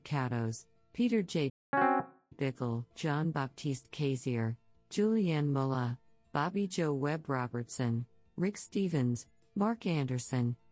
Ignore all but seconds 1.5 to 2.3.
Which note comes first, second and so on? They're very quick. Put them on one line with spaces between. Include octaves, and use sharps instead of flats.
C#4 F#4 C4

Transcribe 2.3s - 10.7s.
Bickel, Jean Baptiste Cazier, Juliane Müller, Bobby Joe Webb Robertson, Rick Stevens, Mark Anderson,